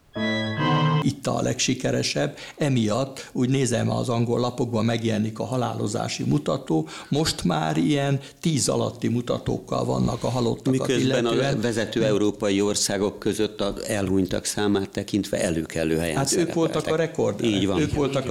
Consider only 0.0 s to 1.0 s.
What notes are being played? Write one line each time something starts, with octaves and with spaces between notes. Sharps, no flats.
A2 A3 E4 D#5 G#6 B6
B2 D3 D#3 D#4 C5 B5 G#6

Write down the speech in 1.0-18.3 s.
itt a legsikeresebb, emiatt úgy nézem az angol lapokban megjelenik a halálozási mutató, most már ilyen tíz alatti mutatókkal vannak a halottakat Miközben illetően. a vezető európai országok között a elhunytak számát tekintve előkelő helyen Hát ők voltak a rekorderek. Így van. Ők voltak